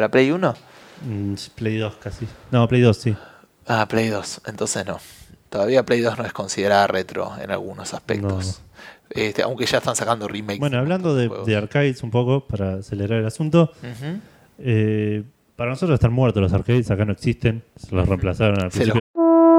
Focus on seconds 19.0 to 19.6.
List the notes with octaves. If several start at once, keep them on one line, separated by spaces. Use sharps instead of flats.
E4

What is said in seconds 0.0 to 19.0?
¿La Play 1? Mm, Play 2 casi. No, Play 2 sí. Ah, Play 2. Entonces no. Todavía Play 2 no es considerada retro en algunos aspectos. Este, aunque ya están sacando remakes. Bueno, hablando de, arcades un poco, para acelerar el asunto, eh, para nosotros están muertos los arcades, acá no existen, se los reemplazaron al Se principio